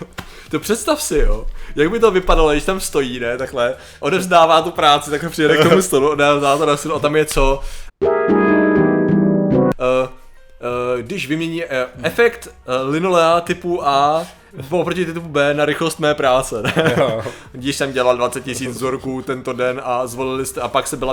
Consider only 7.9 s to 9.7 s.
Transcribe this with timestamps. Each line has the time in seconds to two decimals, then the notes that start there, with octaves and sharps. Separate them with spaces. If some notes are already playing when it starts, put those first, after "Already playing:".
8.02 G4 G#4 A#4 E5
8.28 G3 A3 D4 E4 F#4 G#4
8.48 D#4
8.75 E3 B3 G4
9.08 E3 G3
9.51 C#3 C4 F#4 B4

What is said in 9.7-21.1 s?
uh, uh, když vymění uh, efekt uh, linolea typu A oproti typu B na rychlost mé práce, ne? Když jsem dělal 20 000 vzorků tento den a zvolili jste, a pak se byla